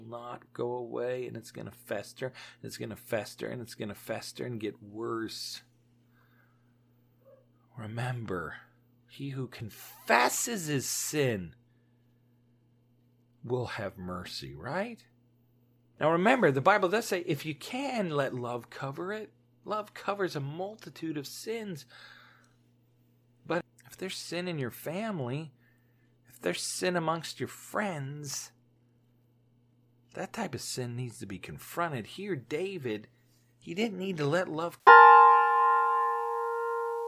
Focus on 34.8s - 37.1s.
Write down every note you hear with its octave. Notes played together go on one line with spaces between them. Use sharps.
A#4 G#5 A5 C6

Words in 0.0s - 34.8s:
not go away and it's going to fester, and it's going to fester, and it's going to fester and get worse. Remember, he who confesses his sin will have mercy, right? Now remember, the Bible does say if you can let love cover it, love covers a multitude of sins. But if there's sin in your family, if there's sin amongst your friends, that type of sin needs to be confronted. Here, David, he didn't need to let love